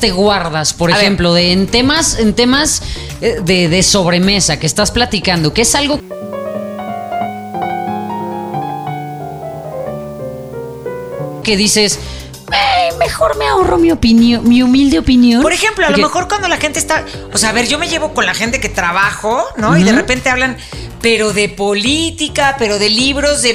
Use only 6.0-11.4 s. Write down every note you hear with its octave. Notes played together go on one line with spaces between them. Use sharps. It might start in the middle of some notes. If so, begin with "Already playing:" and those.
Already playing: F#3
D5
G#2
C#5
D#5
G#2 D5
F#5
G#2 F5
F5
G#2 F#5
F3 G5
F#5
G5
G#2 G#5
A#5
F3
G#5
D3 G5
G#5
G5
D3 F#5
D#2 F5
E5
D#2
D#5
C5
C#5
D2 D5
C3 C5
C3 A#4
F#3 B4
C#5
D3 C5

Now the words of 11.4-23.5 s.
que dices, "Ay, mejor me ahorro mi opinión, mi humilde opinión. Por ejemplo, a Porque- lo mejor cuando la gente está. O sea, a ver, yo me llevo con la gente que trabajo, ¿no? Y de repente hablan, pero de política, pero de libros, de